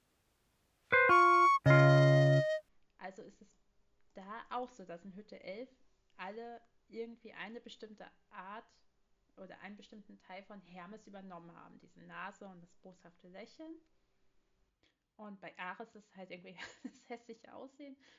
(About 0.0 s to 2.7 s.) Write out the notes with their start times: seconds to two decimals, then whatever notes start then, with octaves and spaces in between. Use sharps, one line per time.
0.92 B4 C5
1.09 F4 C#6
1.66 C#3 F4 D#5